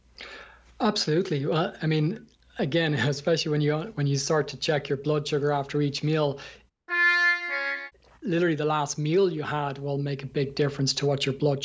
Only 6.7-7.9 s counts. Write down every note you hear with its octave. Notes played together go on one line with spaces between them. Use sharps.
F4
C#4